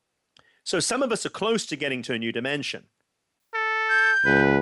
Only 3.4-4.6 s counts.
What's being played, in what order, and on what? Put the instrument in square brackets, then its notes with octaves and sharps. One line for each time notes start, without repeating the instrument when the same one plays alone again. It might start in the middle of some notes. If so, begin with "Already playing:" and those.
[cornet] A4
[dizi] G6
[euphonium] C#2 [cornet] B4